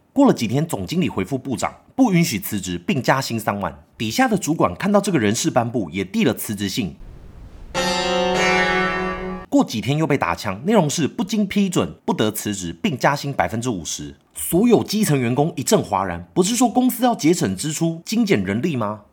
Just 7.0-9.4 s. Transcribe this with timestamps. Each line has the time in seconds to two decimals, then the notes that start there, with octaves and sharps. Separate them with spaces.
7.75 F3 F#3 C4
8.34 E3 G#3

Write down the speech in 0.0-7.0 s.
过了几天，总经理回复部长，不允许辞职，并加薪三万。底下的主管看到这个人事颁布，也递了辞职信。